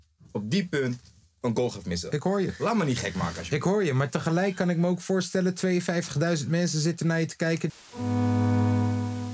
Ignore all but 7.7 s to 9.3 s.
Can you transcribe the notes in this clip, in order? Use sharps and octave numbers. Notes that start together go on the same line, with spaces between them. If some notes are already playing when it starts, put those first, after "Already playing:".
G#2 B3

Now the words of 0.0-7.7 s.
op die punt een goal gaat missen. Ik hoor je. Laat me niet gek maken alsjeblieft. Ik hoor je, maar tegelijk kan ik me ook voorstellen... 52.000 mensen zitten naar je te kijken.